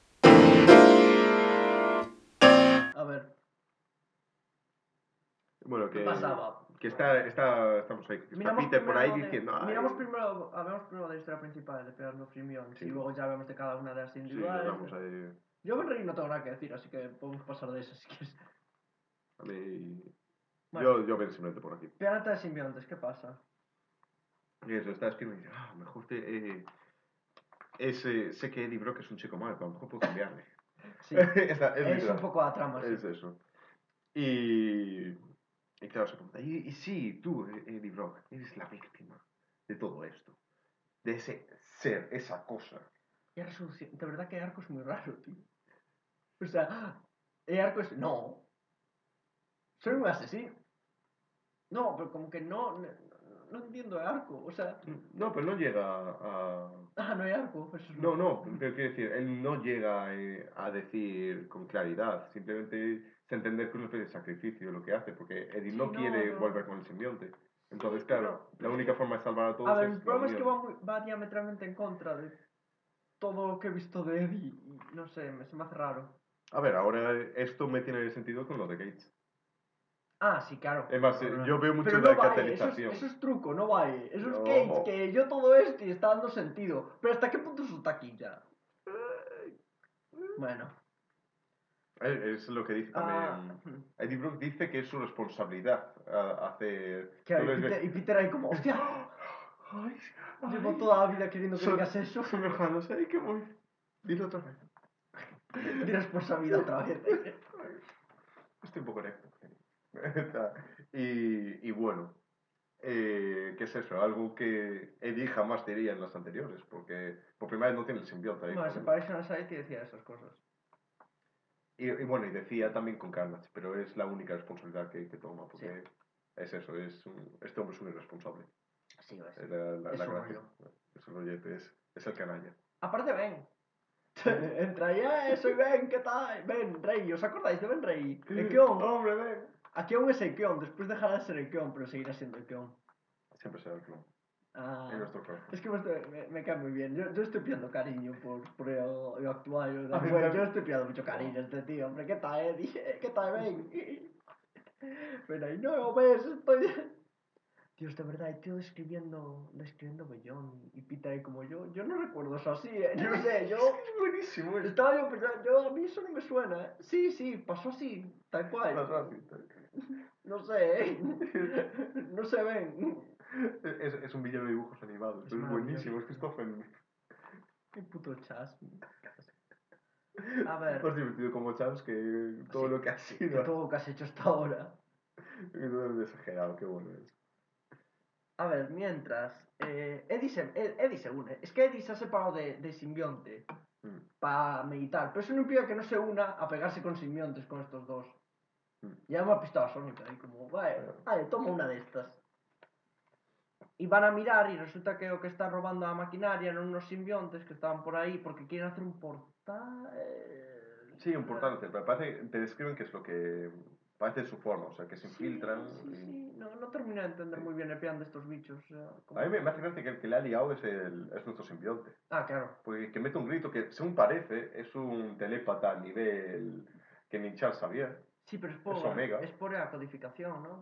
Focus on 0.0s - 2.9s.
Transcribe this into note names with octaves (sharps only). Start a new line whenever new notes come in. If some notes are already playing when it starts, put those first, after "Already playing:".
F2 A2 D3 E3 A#3 C4
G#3 A#3 D4 E4 F4 C5
A#1 C4 D5 G#6 F7